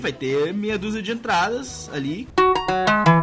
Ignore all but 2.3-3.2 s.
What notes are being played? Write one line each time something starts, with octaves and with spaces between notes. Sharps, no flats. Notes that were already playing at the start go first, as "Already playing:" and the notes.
F#4
A#5
F#3
G#3
E3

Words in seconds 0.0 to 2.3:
vai ter meia dúzia de entradas ali